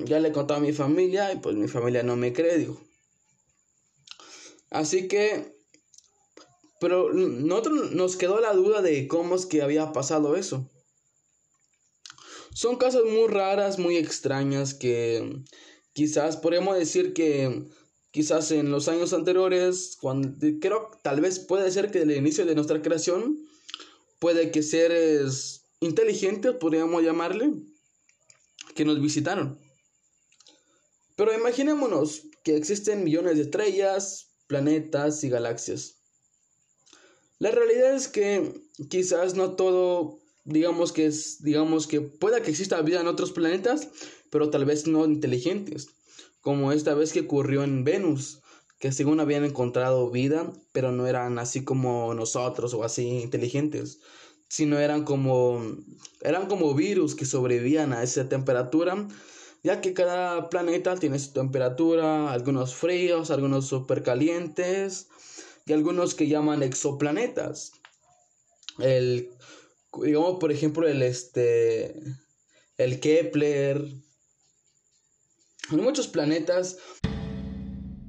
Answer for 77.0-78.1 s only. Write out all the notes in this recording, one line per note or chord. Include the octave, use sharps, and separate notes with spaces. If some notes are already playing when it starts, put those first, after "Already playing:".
E1 C2 C#3 A3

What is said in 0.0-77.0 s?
ya le conté a mi familia y pues mi familia no me cree, digo. Así que, pero nosotros nos quedó la duda de cómo es que había pasado eso. Son cosas muy raras, muy extrañas que quizás podemos decir que quizás en los años anteriores, cuando creo tal vez puede ser que el inicio de nuestra creación, puede que seres inteligentes, podríamos llamarle, que nos visitaron. Pero imaginémonos que existen millones de estrellas, planetas y galaxias. La realidad es que quizás no todo, digamos que es, digamos que pueda que exista vida en otros planetas, pero tal vez no inteligentes como esta vez que ocurrió en Venus, que según habían encontrado vida, pero no eran así como nosotros o así inteligentes, sino eran como eran como virus que sobrevivían a esa temperatura, ya que cada planeta tiene su temperatura, algunos fríos, algunos supercalientes y algunos que llaman exoplanetas. El digamos por ejemplo el este el Kepler, hay muchos planetas